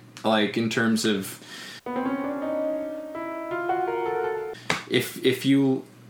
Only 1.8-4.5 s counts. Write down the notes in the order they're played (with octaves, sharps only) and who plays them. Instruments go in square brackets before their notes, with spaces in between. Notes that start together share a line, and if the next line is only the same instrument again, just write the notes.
[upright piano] B3
C4
C#4
D4
D#4
E4
F4
F#4
A#4
A4
A4